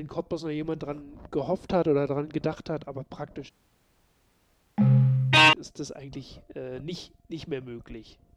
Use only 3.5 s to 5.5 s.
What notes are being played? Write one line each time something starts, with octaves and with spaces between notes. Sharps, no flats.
C3 G#3
D#3 D#4